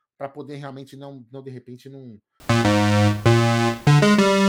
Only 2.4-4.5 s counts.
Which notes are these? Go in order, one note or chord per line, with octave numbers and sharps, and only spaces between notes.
A#2
G#2
A#2
D3
G#3
G3